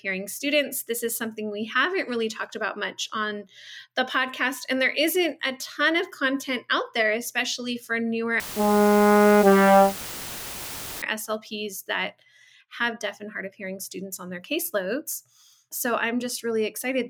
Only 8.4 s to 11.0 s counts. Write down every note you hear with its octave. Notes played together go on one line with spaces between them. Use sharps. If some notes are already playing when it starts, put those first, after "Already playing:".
G#3
G3